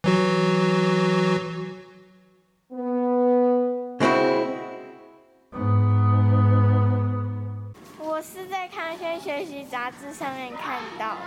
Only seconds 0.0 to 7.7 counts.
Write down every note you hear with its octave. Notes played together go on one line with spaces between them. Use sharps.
E3 F#3 F#4
B3
C#3 G#3 C4 E4 F#4
G#2 B3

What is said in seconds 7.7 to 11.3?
我是在康轩学习杂志上面看到。